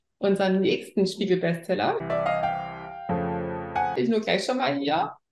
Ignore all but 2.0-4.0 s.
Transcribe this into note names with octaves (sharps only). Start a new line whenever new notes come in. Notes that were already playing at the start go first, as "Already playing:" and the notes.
Already playing: C2 C3 E3 G3
D5 E5
D#5 F5
F5 G5
F2 C#3 F3 A3
F#5 G#5